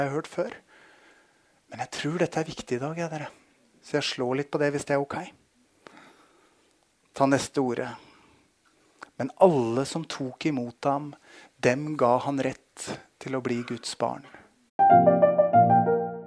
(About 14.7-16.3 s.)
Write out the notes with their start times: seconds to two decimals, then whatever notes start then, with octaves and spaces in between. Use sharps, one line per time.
14.79 G5
14.90 C3 F3 A#3 F5
15.06 D5
15.22 D5
15.38 D5
15.53 A#2 F3 A#3 F5
15.70 G5
15.86 A#4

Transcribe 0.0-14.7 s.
har jeg hørt før. Men jeg tror dette er viktig i dag. jeg, dere. Så jeg slår litt på det hvis det er ok. Ta neste ordet. Men alle som tok imot ham, dem ga han rett til å bli Guds barn.